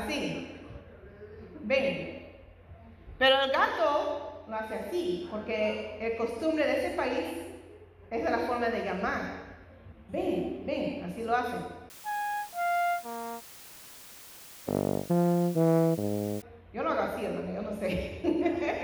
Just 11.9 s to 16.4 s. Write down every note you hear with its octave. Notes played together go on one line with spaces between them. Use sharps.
G#5
F5
A#3
G1
F3
E3
G#2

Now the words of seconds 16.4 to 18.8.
Yo no hago así, hermano, yo no sé.